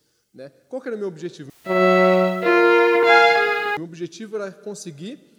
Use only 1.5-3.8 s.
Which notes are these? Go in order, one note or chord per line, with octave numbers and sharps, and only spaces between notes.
F#3 E5
F4 A#4
F5 G#5
G#4